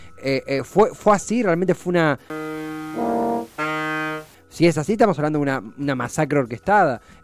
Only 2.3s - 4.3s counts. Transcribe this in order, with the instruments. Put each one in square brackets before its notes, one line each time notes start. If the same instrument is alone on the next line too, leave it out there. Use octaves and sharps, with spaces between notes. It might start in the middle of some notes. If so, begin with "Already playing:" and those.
Already playing: [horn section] D#3
[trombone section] A2 G3 A#3 D4
[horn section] D#3